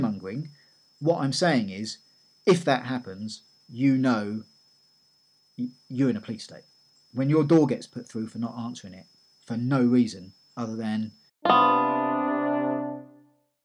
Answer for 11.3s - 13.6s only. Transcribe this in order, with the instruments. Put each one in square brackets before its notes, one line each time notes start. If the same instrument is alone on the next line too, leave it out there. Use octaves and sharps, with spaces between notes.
[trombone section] C3 D4 [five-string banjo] B3 F4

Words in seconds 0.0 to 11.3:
mongering. What I'm saying is, if that happens, you know you're in a police state. When your door gets put through for not answering it for no reason other than